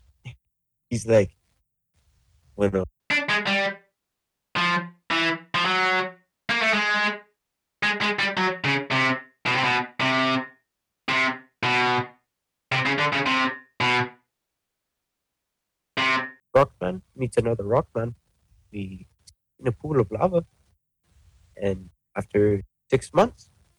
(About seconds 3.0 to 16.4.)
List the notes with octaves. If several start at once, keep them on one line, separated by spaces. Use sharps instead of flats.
D4
G#3
G3
F3
E3
F3
F#3
A#3
A3
G#3
G#3
G#3
G3
F#3
C#3
C3
B2
C3
B2
C3
C3
B2
C3
C#3
D3
C#3
C3
B2
C3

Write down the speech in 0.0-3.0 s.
He's like when a